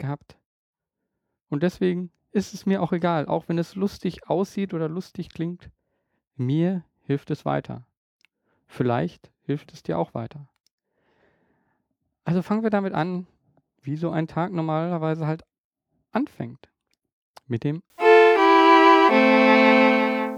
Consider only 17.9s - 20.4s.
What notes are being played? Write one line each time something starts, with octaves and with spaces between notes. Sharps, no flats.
F4 A4
E4 G4
A3 C4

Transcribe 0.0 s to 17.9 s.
gehabt. Und deswegen ist es mir auch egal, auch wenn es lustig aussieht oder lustig klingt, mir hilft es weiter. Vielleicht hilft es dir auch weiter. Also fangen wir damit an, wie so ein Tag normalerweise halt anfängt. Mit dem